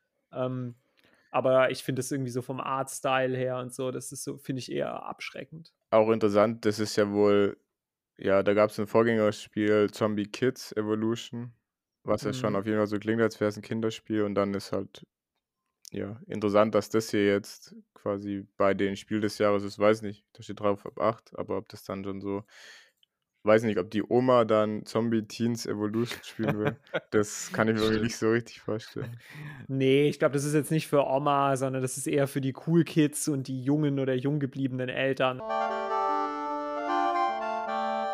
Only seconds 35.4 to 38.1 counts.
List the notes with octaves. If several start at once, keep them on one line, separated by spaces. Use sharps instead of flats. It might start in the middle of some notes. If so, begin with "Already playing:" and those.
Already playing: A3
D5 G5
F5
G4 D5 G5
A4 D5
D4
D4
F5
F4 D5 G5
G5 C6
A3
F5 A5
A3 D5 G5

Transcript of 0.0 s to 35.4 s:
ähm, aber ich finde es irgendwie so vom Artstyle her und so, das ist so, finde ich eher abschreckend. Auch interessant, das ist ja wohl, ja, da gab es ein Vorgängerspiel Zombie Kids Evolution, was mhm. ja schon mhm. auf jeden Fall so klingt, als wäre es ein Kinderspiel und dann ist halt, ja, interessant, dass das hier jetzt quasi bei den Spiel des Jahres ist, weiß nicht, da steht drauf ab 8, aber ob das dann schon so weiß nicht, ob die Oma dann Zombie Teens Evolution spielen will. Das kann ich mir nicht so richtig vorstellen. Nee, ich glaube, das ist jetzt nicht für Oma, sondern das ist eher für die Cool Kids und die jungen oder jung gebliebenen Eltern.